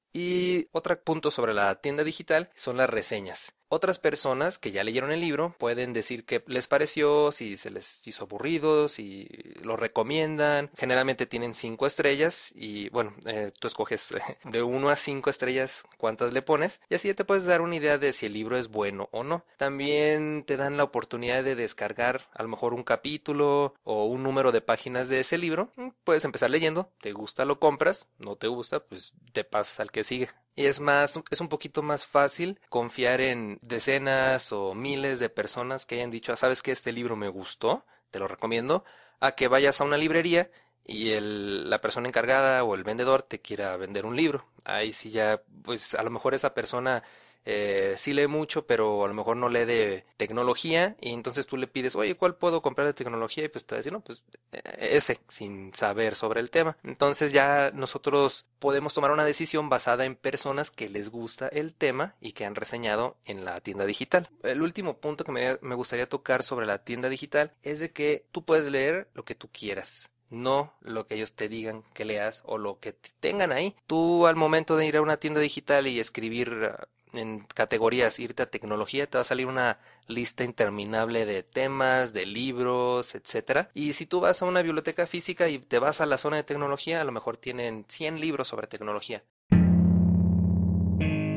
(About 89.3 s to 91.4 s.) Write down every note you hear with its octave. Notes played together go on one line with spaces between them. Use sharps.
F2 G#2 F3
D#3